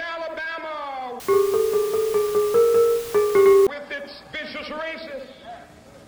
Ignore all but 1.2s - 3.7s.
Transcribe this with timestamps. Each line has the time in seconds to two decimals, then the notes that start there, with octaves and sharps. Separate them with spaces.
1.28 G4
1.33 G#4
1.54 A4
1.73 G#4
1.94 A4
2.14 G#4
2.35 G#4
2.54 A#4
2.74 A#4
3.14 G#4
3.35 G4
3.46 G4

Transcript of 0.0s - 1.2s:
Alabama,